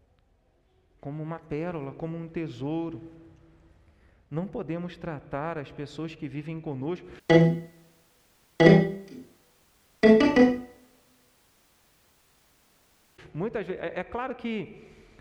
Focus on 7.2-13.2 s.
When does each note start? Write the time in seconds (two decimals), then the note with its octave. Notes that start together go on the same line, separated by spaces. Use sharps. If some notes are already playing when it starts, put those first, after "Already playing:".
7.30 E3
8.60 E3
8.66 G3
10.03 A3
10.21 D4
10.37 B3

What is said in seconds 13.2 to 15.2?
Muitas vezes, é, é claro que